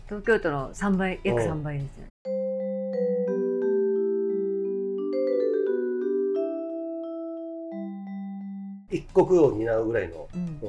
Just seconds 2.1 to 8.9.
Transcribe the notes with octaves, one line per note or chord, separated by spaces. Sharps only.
G3 C5
G3
F#3 B4
B3 G4
A3 G4
E4
G3
B3
D4
C5
B4
F#4
A4
G4
B3 F#4
D4 G4
E4 E5
E4
E4
E4
G3
G3
G3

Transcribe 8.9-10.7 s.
一国を担うぐらいの、うん。